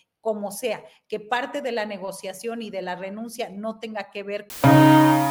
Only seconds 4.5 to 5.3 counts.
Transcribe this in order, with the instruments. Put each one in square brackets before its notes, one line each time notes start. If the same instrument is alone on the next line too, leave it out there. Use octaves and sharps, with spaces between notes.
[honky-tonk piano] C#3 [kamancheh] D#4